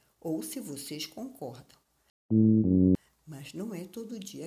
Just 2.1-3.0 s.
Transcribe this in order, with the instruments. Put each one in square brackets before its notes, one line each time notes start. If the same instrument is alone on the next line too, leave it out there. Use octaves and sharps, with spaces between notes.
[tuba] A2
F#2